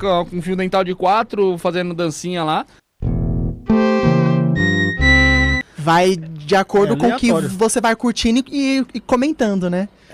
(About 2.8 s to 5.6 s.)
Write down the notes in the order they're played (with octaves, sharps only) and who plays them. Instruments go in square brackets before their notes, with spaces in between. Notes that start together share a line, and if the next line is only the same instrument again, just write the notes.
[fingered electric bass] E1 A1 E2
[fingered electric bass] A3 [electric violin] G4 C5
[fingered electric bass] C#3 E3 A#3
[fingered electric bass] G2 F3 [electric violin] A#6
[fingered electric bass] C#2 [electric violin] C4 B6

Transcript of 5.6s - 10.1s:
Vai de acordo É com o que você vai curtindo e, e comentando, né?